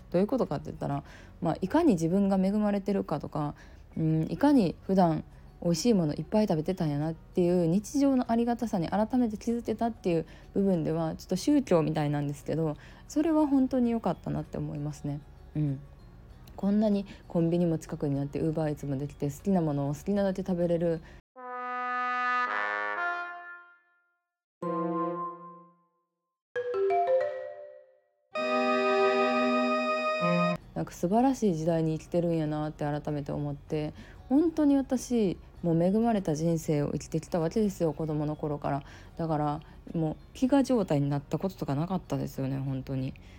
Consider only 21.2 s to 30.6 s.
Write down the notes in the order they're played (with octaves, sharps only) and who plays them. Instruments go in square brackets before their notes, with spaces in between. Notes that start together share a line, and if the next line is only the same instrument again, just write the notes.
[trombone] B3
G#2
F4
[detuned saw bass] F3 [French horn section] E4 B4 [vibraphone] C6
[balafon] B4
G4
F5
C5
D5
[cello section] B3 G4 [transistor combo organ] D#5
[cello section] F3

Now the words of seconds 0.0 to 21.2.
どういうことかって言ったら、まあ、いかに自分が恵まれてるかとかうんいかに普段美味しいものいっぱい食べてたんやなっていう日常のありがたさに改めて気づけたっていう部分ではちょっと宗教みたいなんですけどそれは本当に良かったなって思いますね。うんこんなにコンビニも近くになってウーバーイーツもできて好きなものを好きなだけ食べれる